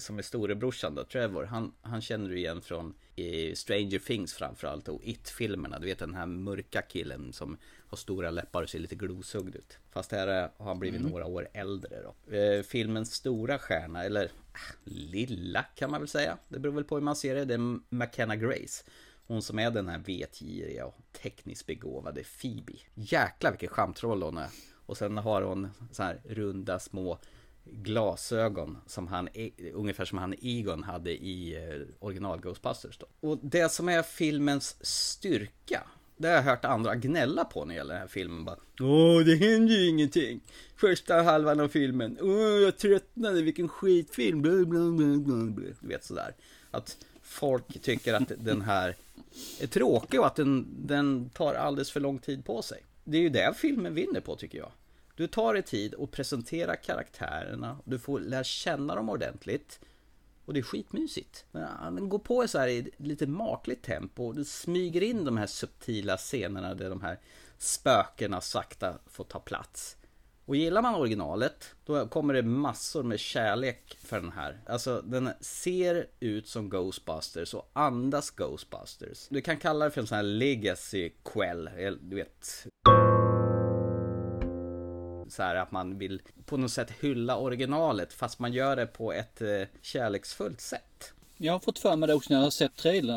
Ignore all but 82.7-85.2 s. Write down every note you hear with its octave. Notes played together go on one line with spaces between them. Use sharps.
F2 A2 F#3 B4 C5 C#6
C4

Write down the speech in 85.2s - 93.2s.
så här att man vill på något sätt hylla originalet, fast man gör det på ett eh, kärleksfullt sätt. Jag har fått för mig det också när jag har sett trailern